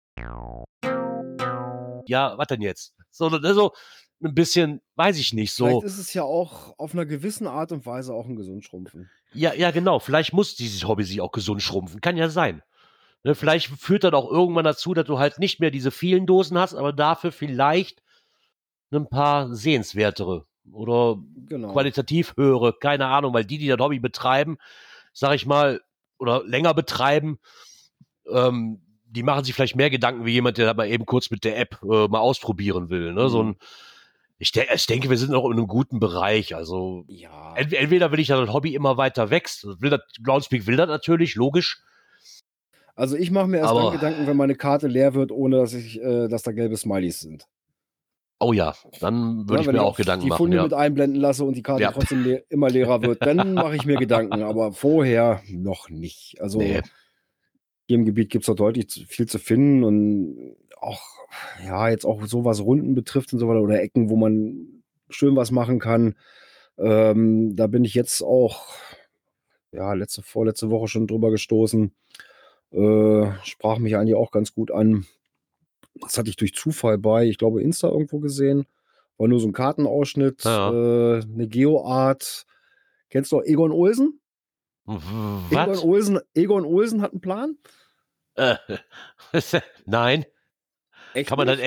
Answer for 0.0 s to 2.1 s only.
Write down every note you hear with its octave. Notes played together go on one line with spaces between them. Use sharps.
A#1
C3 F3 A#3 C4
B2 B3 C4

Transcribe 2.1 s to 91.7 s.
Ja, was denn jetzt? So, das ist so ein bisschen, weiß ich nicht, so. Vielleicht ist es ja auch auf einer gewissen Art und Weise auch ein Gesundschrumpfen. Ja, ja, genau. Vielleicht muss dieses Hobby sich auch gesund schrumpfen. Kann ja sein. Ne, vielleicht führt das auch irgendwann dazu, dass du halt nicht mehr diese vielen Dosen hast, aber dafür vielleicht ein paar sehenswertere oder Genau. qualitativ höhere, keine Ahnung, weil die, die das Hobby betreiben, sag ich mal, oder länger betreiben, ähm, die machen sich vielleicht mehr Gedanken wie jemand, der da mal eben kurz mit der App äh, mal ausprobieren will. Ne? So Mhm. ein, ich, de ich denke, wir sind noch in einem guten Bereich. Also Ja. Ent entweder will ich, dass das Hobby immer weiter wächst. Das Will das, Groundspeak will das natürlich, logisch. Also ich mache mir erst Aber- dann Gedanken, wenn meine Karte leer wird, ohne dass ich, äh, dass da gelbe Smileys sind. Oh ja, dann würde Ja, ich wenn mir auch Gedanken die machen. Folie Ja. mit einblenden lasse und die Karte Ja. trotzdem le immer leerer wird, dann mache ich mir Gedanken. Aber vorher noch nicht. Also Nee. hier im Gebiet gibt es noch deutlich zu- viel zu finden und auch, ja, jetzt auch so was Runden betrifft und so weiter oder Ecken, wo man schön was machen kann. Ähm, da bin ich jetzt auch, ja, letzte, vorletzte Woche schon drüber gestoßen. Äh, sprach mich eigentlich auch ganz gut an. Das hatte ich durch Zufall bei, ich glaube, Insta irgendwo gesehen. War nur so ein Kartenausschnitt, Ja. äh, eine Geoart. Kennst du noch Egon Olsen? Egon Was? Olsen, Egon Olsen hat einen Plan. Äh, Nein. Echt Kann man das nicht?